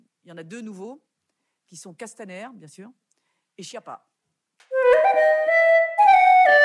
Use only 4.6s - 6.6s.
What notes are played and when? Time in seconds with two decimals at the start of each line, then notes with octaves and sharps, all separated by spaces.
4.72 C5
4.83 B4
4.93 D#5
5.04 G5
5.15 D#5
5.48 E5
5.98 G#5
6.06 G5
6.13 F#5
6.46 D5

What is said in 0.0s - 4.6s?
il y en a deux nouveaux, qui sont Castaner, bien sûr, et Chiappa.